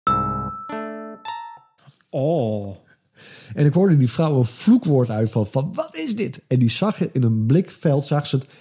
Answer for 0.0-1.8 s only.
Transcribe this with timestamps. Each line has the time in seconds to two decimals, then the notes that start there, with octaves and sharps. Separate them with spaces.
0.07 C2 G#2 E6
0.69 A3 D4
1.25 A5 A#5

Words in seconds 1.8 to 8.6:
Oh. En ik hoorde die vrouw een vloekwoord uitvallen van wat is dit? En die zag het in een blikveld, zag ze het